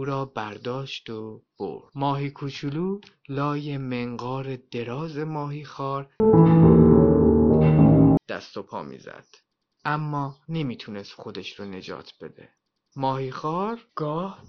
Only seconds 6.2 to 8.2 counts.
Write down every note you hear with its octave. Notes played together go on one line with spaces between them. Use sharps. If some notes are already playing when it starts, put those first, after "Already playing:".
Already playing: A3
E3
D#2
C#3
D#2
D#3
A1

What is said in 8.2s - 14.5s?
دست و پا می‌زد. اما نمی‌تونست خودش رو نجات بده. ماهیخوار گاه